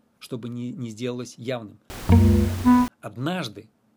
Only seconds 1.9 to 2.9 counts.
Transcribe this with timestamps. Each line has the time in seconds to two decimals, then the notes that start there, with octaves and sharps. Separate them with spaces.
2.09 C#2 F#2 A#3
2.66 B3